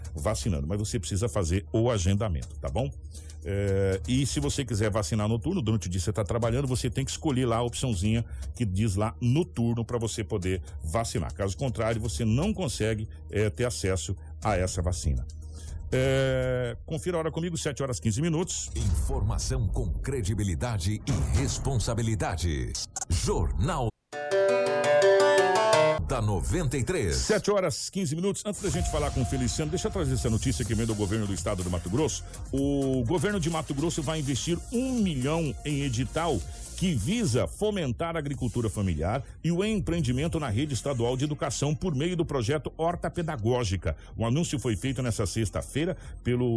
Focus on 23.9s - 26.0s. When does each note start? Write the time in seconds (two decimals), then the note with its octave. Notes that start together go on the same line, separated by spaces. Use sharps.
24.13 D3
24.31 G3
24.49 B3
24.66 D3
24.84 D3
25.02 G3
25.20 D4
25.38 F#3
25.55 A3
25.73 D#3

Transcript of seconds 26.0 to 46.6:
da 93. 7 horas 15 minutos. Antes da gente falar com o Feliciano, deixa eu trazer essa notícia que vem do governo do estado do Mato Grosso. O governo de Mato Grosso vai investir um milhão em edital que visa fomentar a agricultura familiar e o empreendimento na rede estadual de educação por meio do projeto Horta Pedagógica. O anúncio foi feito nessa sexta-feira, pelo